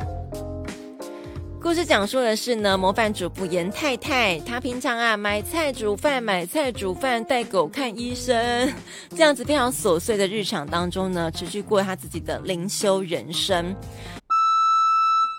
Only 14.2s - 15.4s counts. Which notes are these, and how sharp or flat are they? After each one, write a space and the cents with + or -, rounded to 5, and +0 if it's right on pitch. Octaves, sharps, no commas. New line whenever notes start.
E6 +0